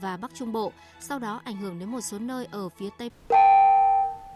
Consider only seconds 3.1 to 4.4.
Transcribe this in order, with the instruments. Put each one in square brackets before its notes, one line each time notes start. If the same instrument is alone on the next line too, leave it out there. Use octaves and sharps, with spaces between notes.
[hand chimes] A#4 G5 A5